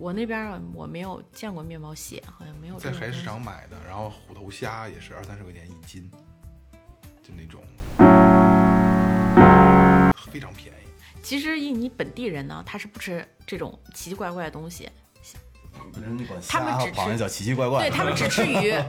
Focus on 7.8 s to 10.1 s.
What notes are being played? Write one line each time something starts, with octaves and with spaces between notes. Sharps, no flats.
A2 F#3 C#4
C#2 C#3 F#3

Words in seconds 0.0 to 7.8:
我那边儿我没有见过面包蟹，好像没有在海市。场买的，然后虎头虾也是二三十块钱一斤，就那种